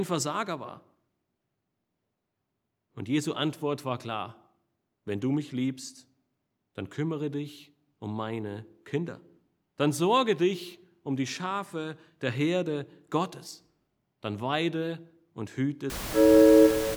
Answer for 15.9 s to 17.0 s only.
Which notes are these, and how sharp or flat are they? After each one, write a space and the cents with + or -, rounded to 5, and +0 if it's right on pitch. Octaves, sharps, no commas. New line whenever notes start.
D#4 +35 A4 +10 C#5 +0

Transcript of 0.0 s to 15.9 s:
Versager war. Und Jesu Antwort war klar, wenn du mich liebst, dann kümmere dich um meine Kinder. Dann sorge dich um die Schafe der Herde Gottes. Dann weide und hüte